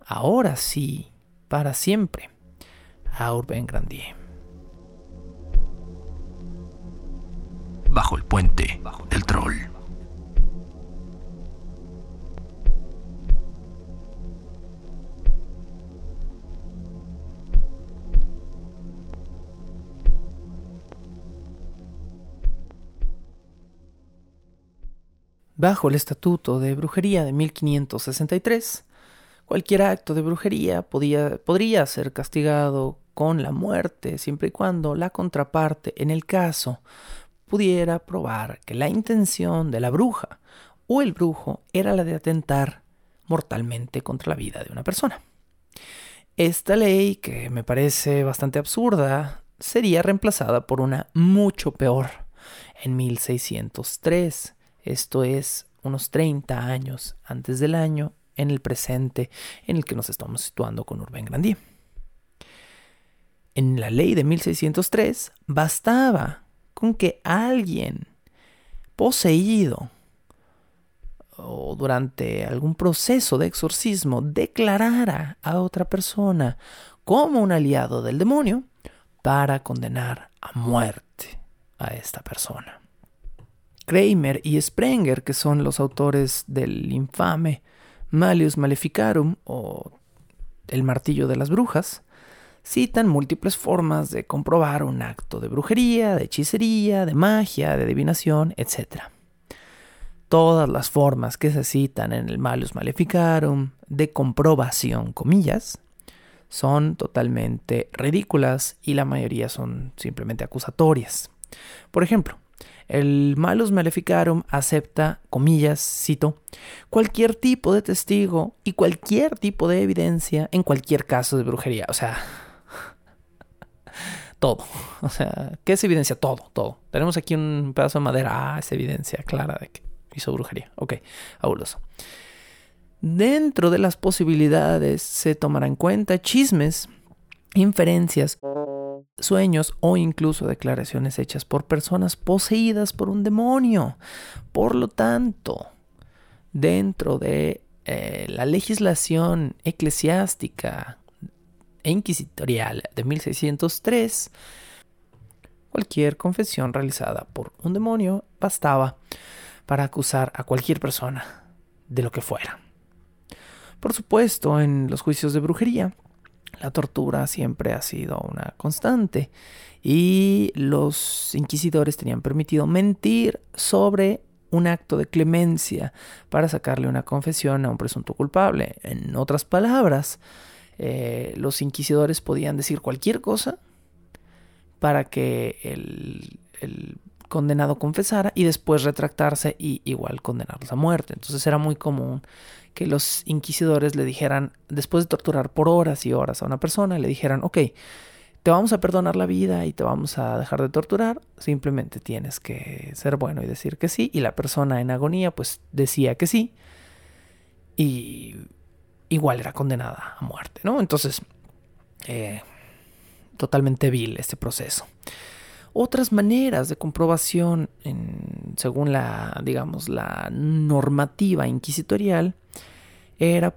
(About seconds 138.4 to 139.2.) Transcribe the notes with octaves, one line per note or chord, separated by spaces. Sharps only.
C#3
D3
C#3